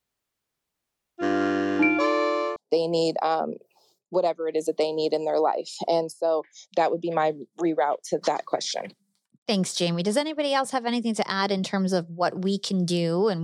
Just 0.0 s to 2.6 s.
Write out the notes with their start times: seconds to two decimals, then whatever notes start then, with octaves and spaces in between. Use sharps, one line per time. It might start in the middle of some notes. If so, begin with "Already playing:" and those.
1.20 G2 F4
1.79 D#4 D7
1.98 F4 A4 D5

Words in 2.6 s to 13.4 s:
they need um, whatever it is that they need in their life. And so that would be my reroute to that question. Thanks, Jamie. Does anybody else have anything to add in terms of what we can do and